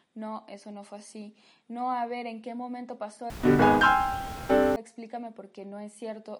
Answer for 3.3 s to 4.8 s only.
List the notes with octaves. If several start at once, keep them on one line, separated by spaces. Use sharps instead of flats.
B2 D3 G3
G#1 G#3 B3 G#5
G5 G#5 C6 E6 F6 G6
G3 C4 D4 A4